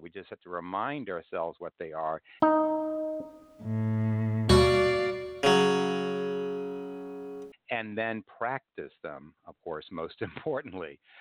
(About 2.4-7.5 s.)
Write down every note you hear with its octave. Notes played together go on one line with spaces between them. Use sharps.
D#4
A2
D#2 B2 G3 F#4 D5 F5
C#3 F#3